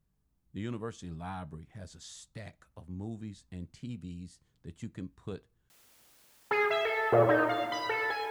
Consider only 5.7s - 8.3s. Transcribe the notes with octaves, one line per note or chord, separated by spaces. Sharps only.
G#4
E5
A4
A#2
D#4
F5
B5
A4
G#5